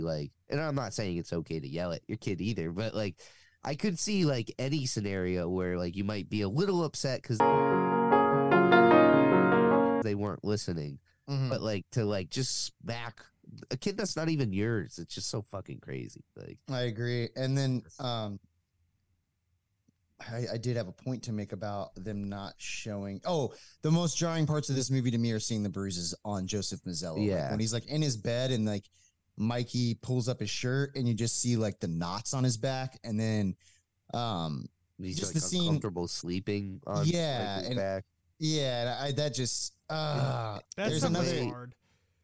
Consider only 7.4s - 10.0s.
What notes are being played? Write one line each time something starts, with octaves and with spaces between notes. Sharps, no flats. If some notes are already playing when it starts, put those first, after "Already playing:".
Already playing: C#3 A#3 C#4 F4 G#4 A#4
C#3
F#3
A#3
C#4 G#4
C#3
F#3 F4
A#3 F4
C#4 D#4
C#3
F#3
A#3
C#4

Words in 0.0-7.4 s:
Like, and I'm not saying it's okay to yell at your kid either, but like, I could see like any scenario where like you might be a little upset because